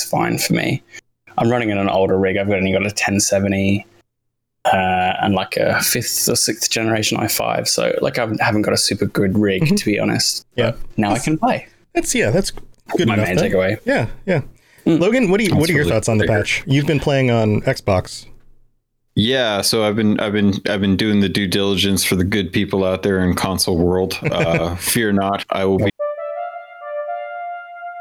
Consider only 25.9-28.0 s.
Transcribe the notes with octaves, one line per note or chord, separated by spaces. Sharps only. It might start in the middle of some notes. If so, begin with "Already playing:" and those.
D5
E5
F5
F5
D5
F5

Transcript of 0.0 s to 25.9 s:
fine for me. I'm running in an older rig. I've only got a 1070 uh, and like a fifth or sixth generation i5. So like I haven't got a super good rig to be honest. Yeah. But now I can play. That's yeah, that's good My enough. main then. takeaway. Yeah, yeah. Logan, what do you what are your really thoughts on the patch? You've been playing on Xbox. Yeah, so I've been I've been I've been doing the due diligence for the good people out there in console world. Uh, fear not, I will be